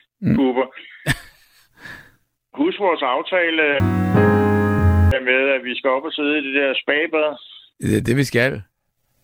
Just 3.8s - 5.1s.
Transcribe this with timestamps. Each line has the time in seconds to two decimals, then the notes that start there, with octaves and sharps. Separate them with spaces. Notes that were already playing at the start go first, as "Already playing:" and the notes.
Already playing: G2 F#3 B3 E4
4.14 G2 G#3 C4 D#4 G#4
4.78 F2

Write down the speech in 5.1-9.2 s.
med, at vi skal op og sidde i det der spabad. Det er det, vi skal.